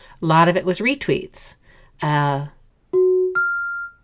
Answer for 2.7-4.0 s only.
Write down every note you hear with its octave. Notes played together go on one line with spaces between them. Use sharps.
F#4
F6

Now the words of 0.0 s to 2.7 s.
A lot of it was retweets uh,